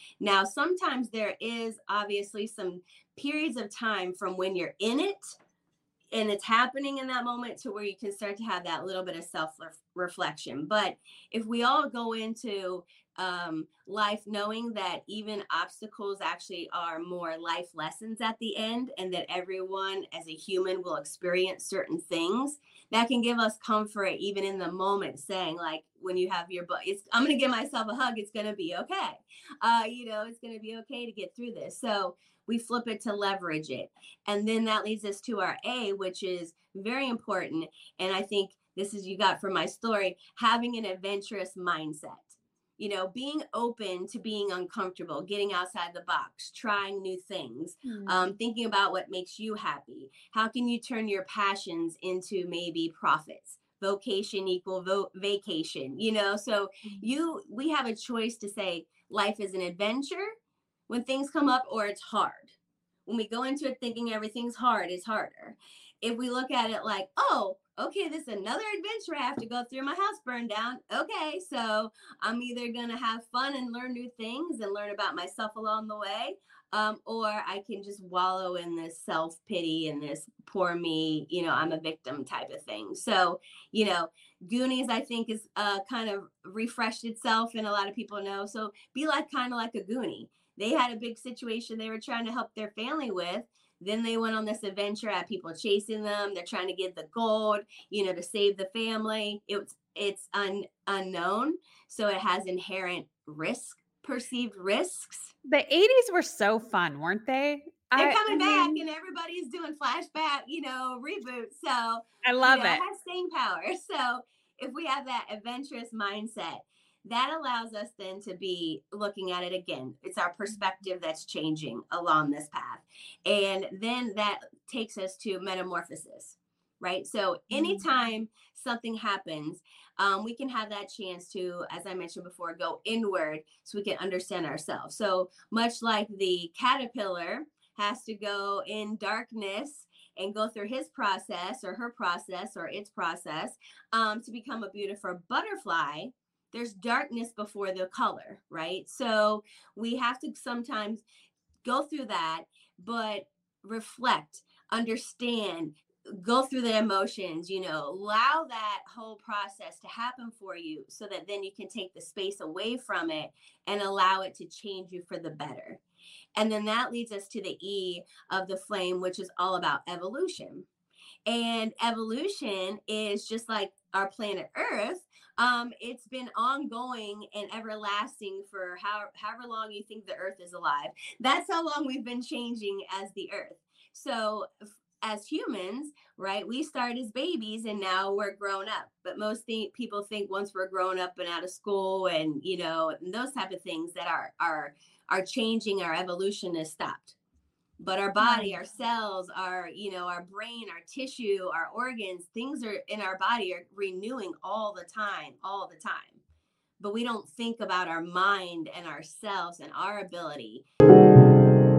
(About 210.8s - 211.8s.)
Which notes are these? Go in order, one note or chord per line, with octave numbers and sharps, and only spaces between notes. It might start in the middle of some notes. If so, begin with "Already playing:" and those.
Already playing: C3 D#3 A#3 G#4 A4 C5
G3 F#4
C3